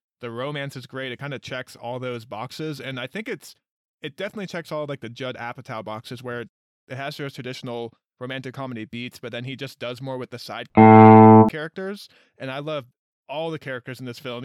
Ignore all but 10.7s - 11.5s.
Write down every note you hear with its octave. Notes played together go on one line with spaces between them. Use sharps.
A2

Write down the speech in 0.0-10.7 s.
The romance is great. It kind of checks all those boxes. And I think it's it definitely checks all like the Judd Apatow boxes where it has those traditional romantic comedy beats, but then he just does more with the side